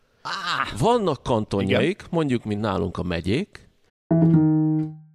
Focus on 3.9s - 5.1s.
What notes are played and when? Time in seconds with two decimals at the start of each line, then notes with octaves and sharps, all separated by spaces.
4.11 E3
4.22 E3
4.33 D#3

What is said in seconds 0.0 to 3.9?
Vannak kantonjaik, mondjuk, mint nálunk a megyék,